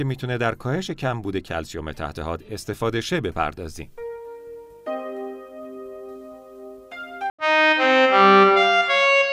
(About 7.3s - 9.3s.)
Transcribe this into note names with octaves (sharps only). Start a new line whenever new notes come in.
D#4
C4
G3
F5
C#5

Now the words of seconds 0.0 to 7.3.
می‌تونه در کاهش کمبود کلسیوم تحت حاد استفاده شه بپردازیم.